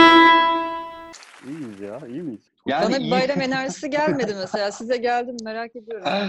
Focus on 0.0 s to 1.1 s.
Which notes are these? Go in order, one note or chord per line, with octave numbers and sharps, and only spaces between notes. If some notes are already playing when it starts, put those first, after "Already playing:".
Already playing: E4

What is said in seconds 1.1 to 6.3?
İyiyiz ya, iyi miyiz? Yani Bana bir iyi- bayram enerjisi gelmedi mesela. Size geldi mi merak ediyorum.